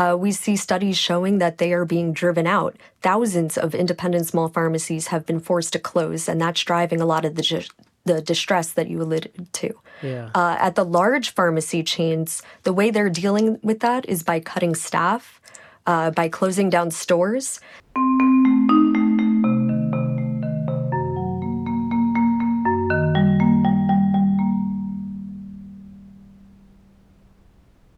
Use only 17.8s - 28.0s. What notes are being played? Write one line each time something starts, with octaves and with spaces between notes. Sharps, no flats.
C4
C4
A3
D#4
A3
A3
C3
D#3
C3
A3
D#3
C3
F#2
F#3
A#3
A#3
A#3
A#3
A#3
F#2
D#3
G3
A#3
G3
G3
G3
A#3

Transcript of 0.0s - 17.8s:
Uh, we see studies showing that they are being driven out. Thousands of independent small pharmacies have been forced to close, and that's driving a lot of the the distress that you alluded to. Yeah. Uh, at the large pharmacy chains, the way they're dealing with that is by cutting staff, uh, by closing down stores